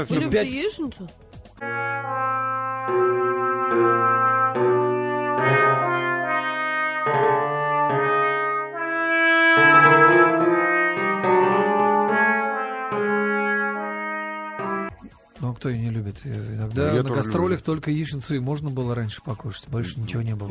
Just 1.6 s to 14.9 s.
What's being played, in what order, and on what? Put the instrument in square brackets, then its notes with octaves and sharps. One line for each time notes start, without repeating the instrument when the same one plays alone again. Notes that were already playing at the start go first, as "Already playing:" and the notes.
Already playing: [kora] A#2 [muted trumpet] C#4
[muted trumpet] C4
[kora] B2
A#2
[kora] B2 [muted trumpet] D4
[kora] C3 [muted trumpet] D#4
[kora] C#3
C3
[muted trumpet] F4
D#4
[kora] D3 [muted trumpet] D4
[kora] C#3
D3
[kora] C#3 [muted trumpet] D#4
[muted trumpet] E4
[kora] D3
E3
D#3
E3 F3
[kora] F3 [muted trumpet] D#4
[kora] G3
[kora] F#3 [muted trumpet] D4
[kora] G3
G#3
G#3
[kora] A3 [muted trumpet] C#4
[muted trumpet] C4
[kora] G#3 [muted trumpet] C#4
[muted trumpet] D#4
[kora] G3 [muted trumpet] E4